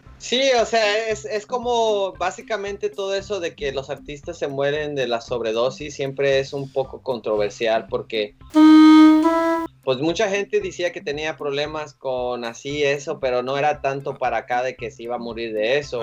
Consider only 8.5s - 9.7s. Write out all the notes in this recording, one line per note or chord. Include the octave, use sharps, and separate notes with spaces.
D#4
E4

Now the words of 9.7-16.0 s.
pues mucha gente decía que tenía problemas con así eso, pero no era tanto para acá de que se iba a morir de eso.